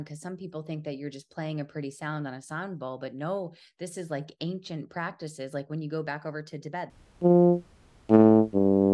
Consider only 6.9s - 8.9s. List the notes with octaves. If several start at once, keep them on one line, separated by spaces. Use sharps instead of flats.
F3
A2
G2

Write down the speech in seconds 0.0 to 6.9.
because some people think that you're just playing a pretty sound on a sound bowl but no this is like ancient practices like when you go back over to tibet